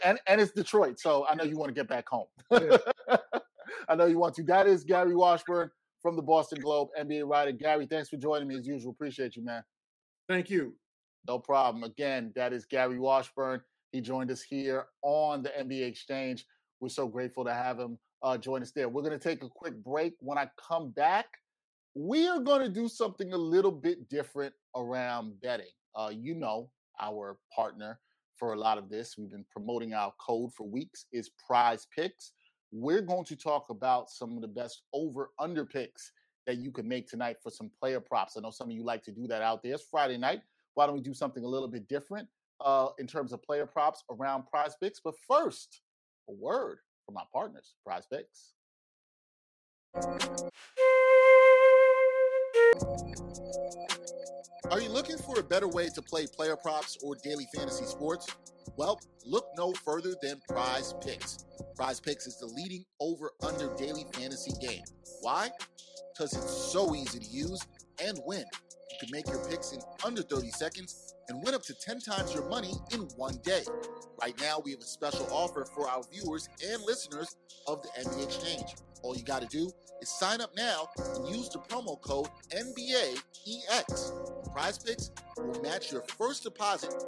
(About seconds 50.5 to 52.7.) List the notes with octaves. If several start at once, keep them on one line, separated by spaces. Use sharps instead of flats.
C5
A#4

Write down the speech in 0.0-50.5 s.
and and it's Detroit. So I know you want to get back home. Yeah. I know you want to. That is Gary Washburn from the Boston Globe, NBA writer. Gary, thanks for joining me as usual. Appreciate you, man. Thank you. No problem. Again, that is Gary Washburn. He joined us here on the NBA Exchange. We're so grateful to have him uh, join us there. We're going to take a quick break. When I come back, we are going to do something a little bit different around betting. Uh, you know, our partner for a lot of this, we've been promoting our code for weeks, is Prize Picks. We're going to talk about some of the best over under picks that you can make tonight for some player props. I know some of you like to do that out there. It's Friday night. Why don't we do something a little bit different? uh, in terms of player props around prize picks. But first, a word from our partners, prize picks.